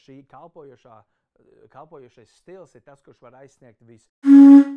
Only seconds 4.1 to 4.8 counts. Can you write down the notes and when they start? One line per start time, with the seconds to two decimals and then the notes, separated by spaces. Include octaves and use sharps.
4.25 C#4